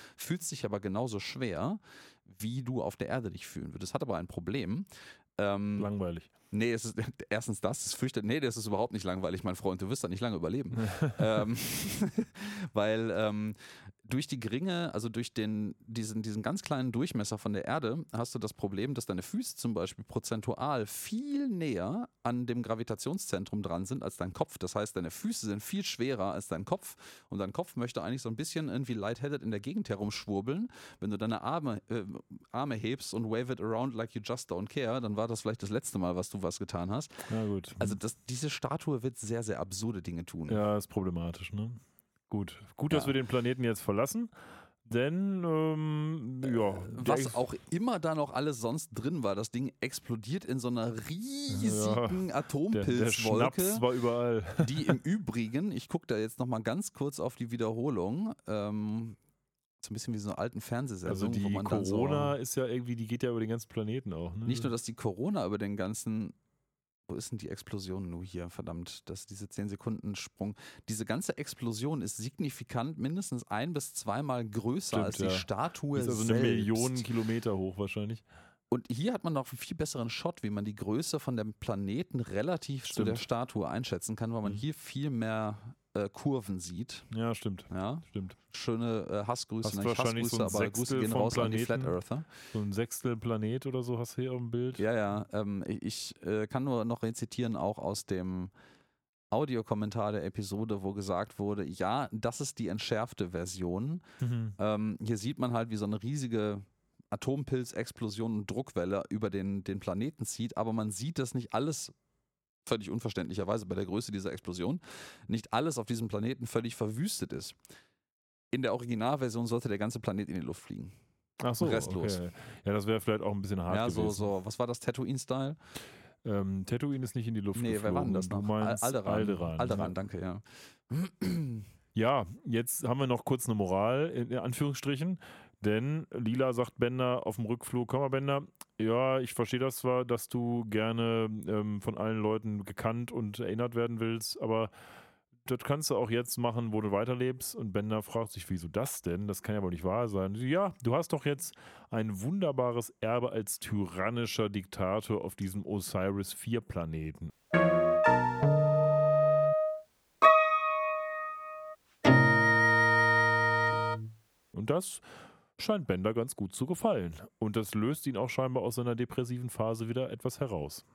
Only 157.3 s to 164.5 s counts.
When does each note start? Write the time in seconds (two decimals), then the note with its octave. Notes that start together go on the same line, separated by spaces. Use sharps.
157.53 E2 F3 C#5 D#5
158.04 B1 A#4 A5
158.43 D3 D#5
160.22 D#5 C#6 D#6
162.05 A2 C3 C4 D4 A#4 D#5 A#6